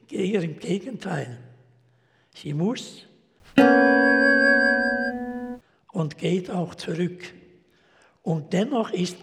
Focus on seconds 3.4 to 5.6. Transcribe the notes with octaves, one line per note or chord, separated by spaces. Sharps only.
A#3 B3 C#4 C#5 G6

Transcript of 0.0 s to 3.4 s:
eher im Gegenteil. Sie muss